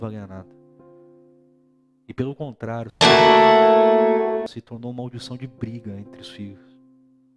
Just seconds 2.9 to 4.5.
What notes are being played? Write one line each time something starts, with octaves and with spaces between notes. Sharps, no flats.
A3 A#3 E4 F#4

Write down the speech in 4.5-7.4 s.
se tornou uma maldição de briga entre os filhos.